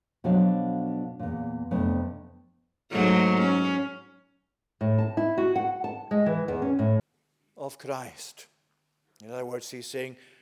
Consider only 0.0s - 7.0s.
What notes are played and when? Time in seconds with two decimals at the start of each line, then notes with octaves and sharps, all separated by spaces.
0.24 B2 F3 F#3 D4 A4 F5
1.19 E2 A#2
1.71 F2 C3 A3 B3 D4
2.91 G#2 F#3 A3
3.39 C#4
4.81 A2
4.98 A5
5.17 E4
5.38 F#4
5.56 F#5
5.84 A5
6.11 G#3
6.26 E3
6.48 E2
6.62 C#4
6.79 A2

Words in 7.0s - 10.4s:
of Christ. In other words, he's saying,